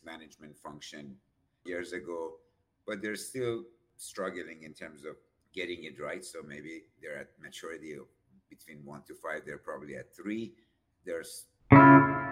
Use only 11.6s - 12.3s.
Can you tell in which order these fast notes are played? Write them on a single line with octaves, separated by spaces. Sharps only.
C#3 E4 F4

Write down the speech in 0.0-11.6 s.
management function years ago, but they're still struggling in terms of getting it right. So maybe they're at maturity of between one to five. They're probably at three. There's